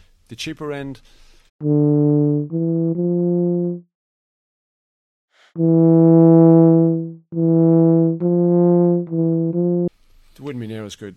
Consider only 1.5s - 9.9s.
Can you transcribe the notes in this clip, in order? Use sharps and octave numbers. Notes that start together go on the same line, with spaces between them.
D3
E3
F3
E3
E3
F3
E3
F3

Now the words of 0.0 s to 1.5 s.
The cheaper end,